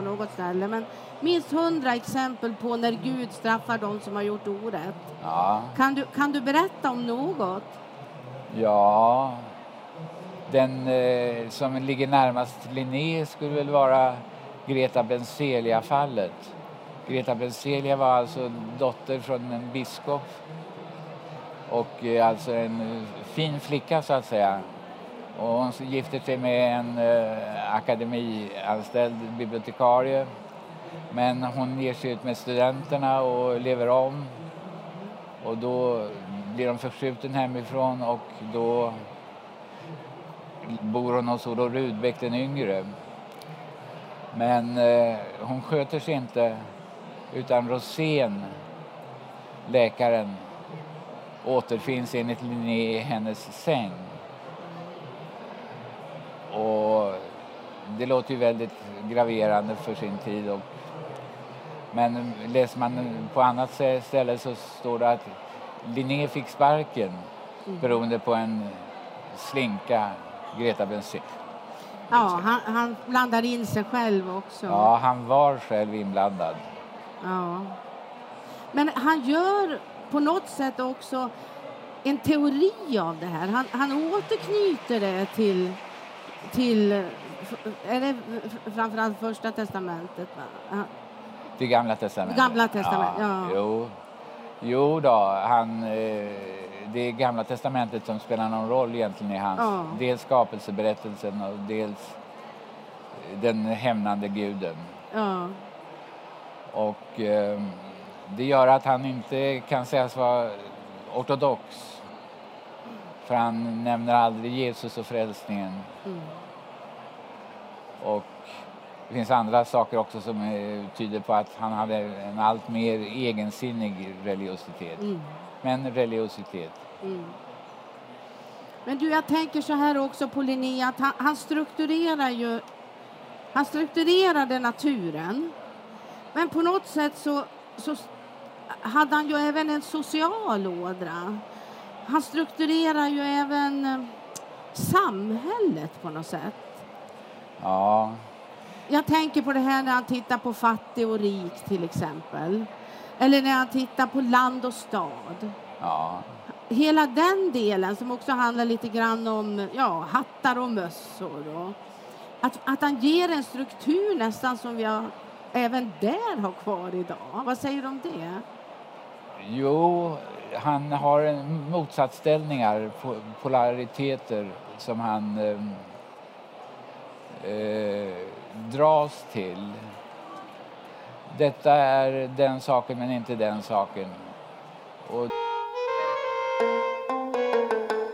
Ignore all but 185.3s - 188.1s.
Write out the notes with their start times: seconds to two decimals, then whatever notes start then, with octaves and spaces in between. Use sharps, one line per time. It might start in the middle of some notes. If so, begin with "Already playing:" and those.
Already playing: G#4 A#4
185.75 B4
185.86 A#4 C5
185.98 D#5
186.07 D5
186.15 C#5
186.24 A#4 C5
186.60 A#3
187.09 C4
187.33 B3 B4 C#5
187.53 A#3
187.71 A3
187.90 A3